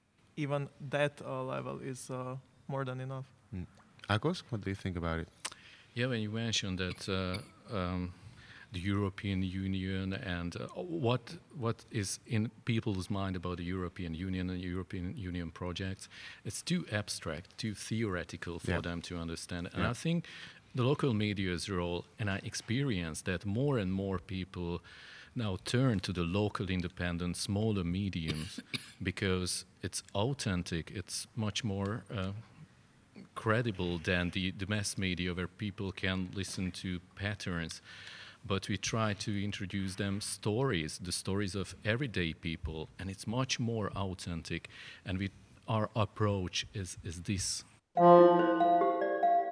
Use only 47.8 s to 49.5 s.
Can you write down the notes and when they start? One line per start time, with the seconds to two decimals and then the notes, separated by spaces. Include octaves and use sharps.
47.97 F3 F5
48.19 E4
48.39 C5
48.60 F5
48.81 G4
49.01 D5
49.23 F5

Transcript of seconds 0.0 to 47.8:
even that uh, level is uh, more than enough. Mm. Akos, what do you think about it? Yeah, when you mentioned that uh, um, the European Union and uh, what what is in people's mind about the European Union and European Union projects, it's too abstract, too theoretical for Yeah. them to understand. And Yeah. I think the local media's role, and I experience that more and more people now turn to the local independent smaller mediums because it's authentic it's much more uh, credible than the, the mass media where people can listen to patterns. But we try to introduce them stories the stories of everyday people and it's much more authentic. And we our approach is, is this